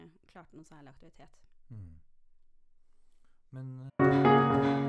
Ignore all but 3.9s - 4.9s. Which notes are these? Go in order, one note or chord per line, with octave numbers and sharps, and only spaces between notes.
C#3 F#4
A#3 G#4
C#3